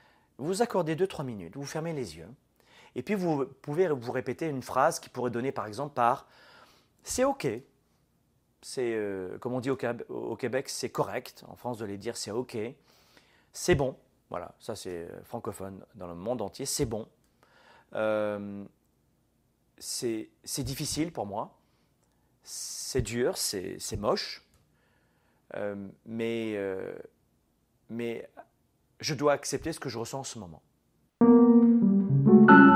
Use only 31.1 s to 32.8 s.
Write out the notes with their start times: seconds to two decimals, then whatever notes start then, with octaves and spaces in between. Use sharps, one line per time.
31.21 A#3 B3
31.82 G3
32.10 C#3
32.26 G#3 A3 F#4
32.48 G3 C#4 F4 A5 E6 F#6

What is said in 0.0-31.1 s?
vous accordez 2-3 minutes, vous fermez les yeux, et puis vous pouvez vous répéter une phrase qui pourrait donner par exemple par C'est OK, c'est, euh, comme on dit au, Québec, c'est correct. En France, de les dire, c'est OK. C'est bon. Voilà, ça c'est francophone dans le monde entier. C'est bon. Euh, c'est difficile pour moi. C'est dur, c'est moche. Euh, mais, euh, mais je dois accepter ce que je ressens en ce moment.